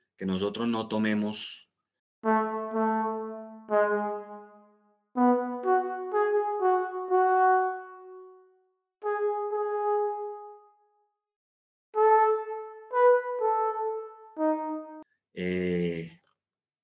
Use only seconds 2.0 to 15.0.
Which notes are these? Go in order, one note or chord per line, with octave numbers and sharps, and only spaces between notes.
A3
A3
G#3
B3
F#4
G#4
F#4
F#4
G#4
G#4
A4
B4
A4
D#4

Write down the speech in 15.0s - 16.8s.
eh,